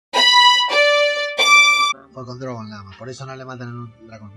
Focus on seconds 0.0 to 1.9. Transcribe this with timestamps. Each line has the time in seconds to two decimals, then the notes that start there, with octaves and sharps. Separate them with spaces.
0.14 B5
0.71 D5
1.39 D6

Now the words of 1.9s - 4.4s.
nada más. fue con Drogon nada más. Por eso no le matan a un dragón.